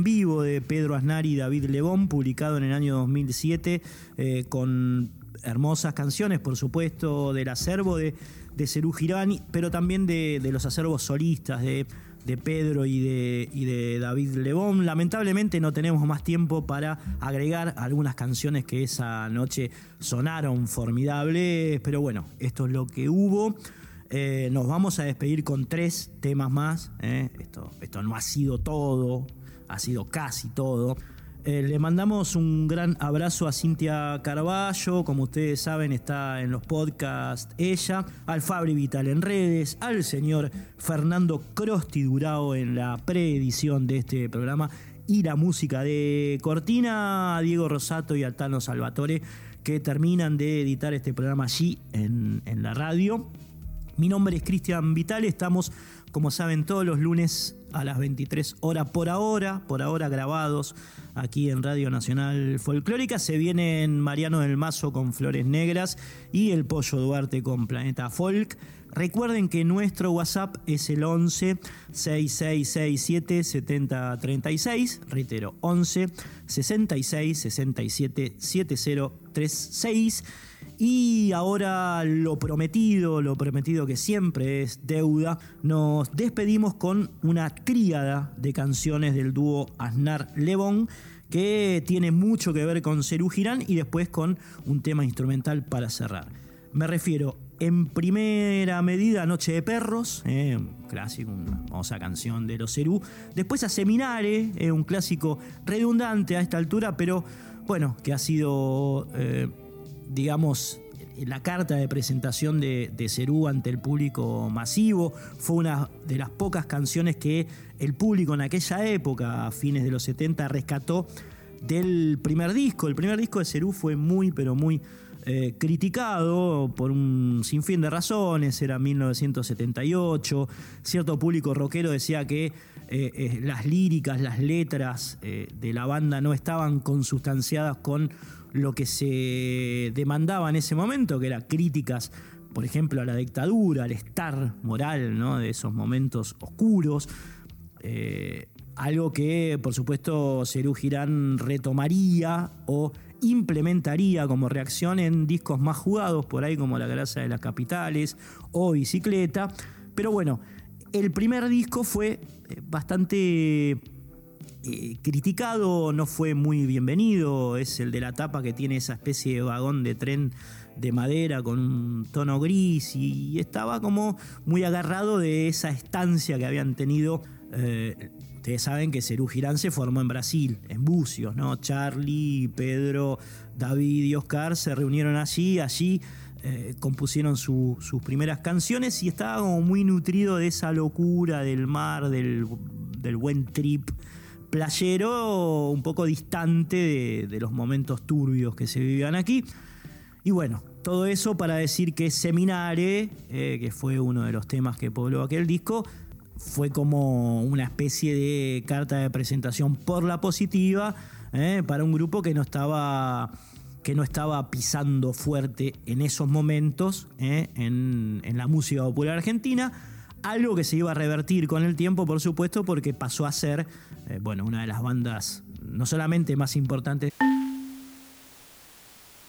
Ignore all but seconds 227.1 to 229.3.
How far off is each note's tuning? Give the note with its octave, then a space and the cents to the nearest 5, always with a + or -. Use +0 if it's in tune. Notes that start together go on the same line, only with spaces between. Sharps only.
C4 +30